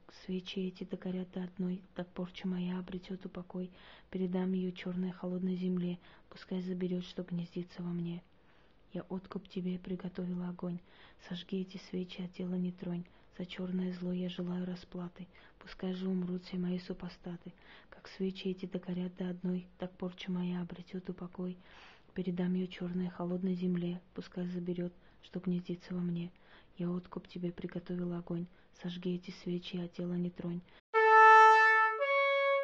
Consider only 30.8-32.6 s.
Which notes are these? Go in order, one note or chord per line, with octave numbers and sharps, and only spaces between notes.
A4
C#5